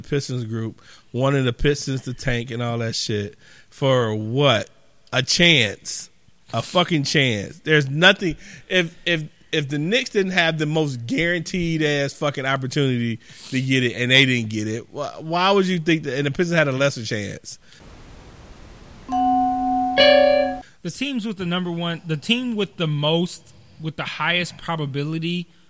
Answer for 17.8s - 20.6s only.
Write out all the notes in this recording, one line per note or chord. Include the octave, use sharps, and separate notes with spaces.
C4 F#5
C#5 D5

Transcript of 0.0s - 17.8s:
Pistons group wanting the Pistons to tank and all that shit for what a chance, a fucking chance. There's nothing if if if the Knicks didn't have the most guaranteed ass fucking opportunity to get it and they didn't get it, why, why would you think that? And the Pistons had a lesser chance.